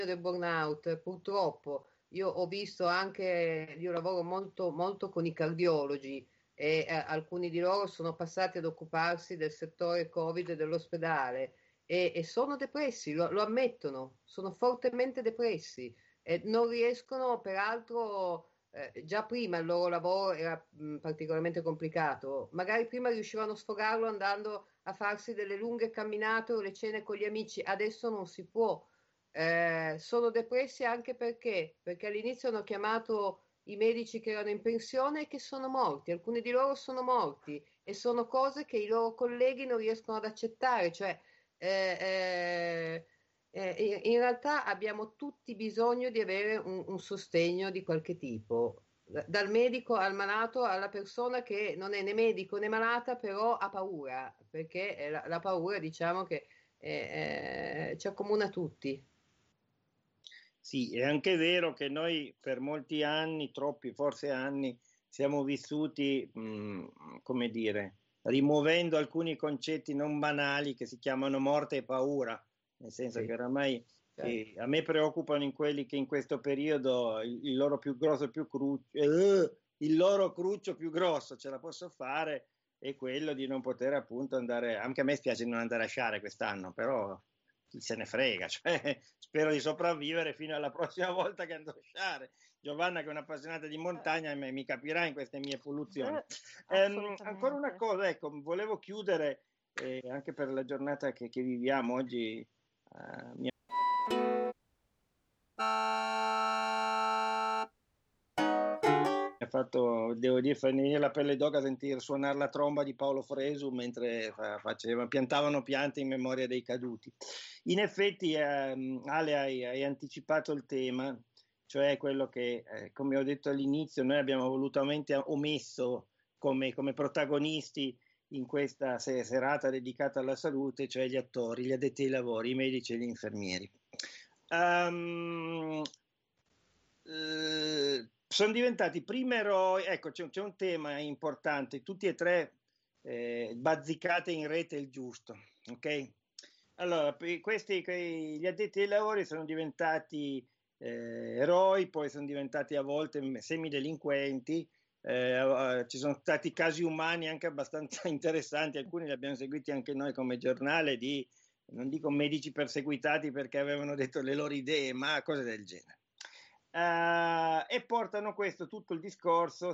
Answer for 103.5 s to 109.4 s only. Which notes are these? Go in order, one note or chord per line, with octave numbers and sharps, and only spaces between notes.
B5
A3 B3 F#4 B4
A3 A4 G5 E6 F6
G#3 B3 D#4 C#5 F#5
D3 F4 F#4 G#4 A4
G4 C#5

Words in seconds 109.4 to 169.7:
ha fatto, devo dire, venire la pelle d'oca a sentire suonare la tromba di Paolo Fresu mentre faceva, piantavano piante in memoria dei caduti. In effetti, eh, Ale, hai, hai anticipato il tema cioè quello che, eh, come ho detto all'inizio, noi abbiamo volutamente omesso come, come protagonisti in questa serata dedicata alla salute, cioè gli attori, gli addetti ai lavori, i medici e gli infermieri. Um, eh, sono diventati prima eroi, ecco c'è, c'è, un tema importante, tutti e tre eh, bazzicate in rete il giusto, ok? Allora, questi, gli addetti ai lavori sono diventati eh, eroi, poi sono diventati a volte semidelinquenti. Eh, ci sono stati casi umani anche abbastanza interessanti, alcuni li abbiamo seguiti anche noi come giornale di, non dico medici perseguitati perché avevano detto le loro idee, ma cose del genere. Uh, e portano questo tutto il discorso,